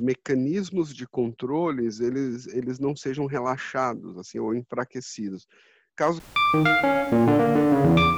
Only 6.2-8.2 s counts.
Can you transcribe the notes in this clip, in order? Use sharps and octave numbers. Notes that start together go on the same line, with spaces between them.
D6
D#3
F5
C#4
A#2
D3
A#3
D3
C#3
E2
D6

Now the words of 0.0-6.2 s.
mecanismos de controles eles, eles não sejam relaxados assim ou enfraquecidos. Caso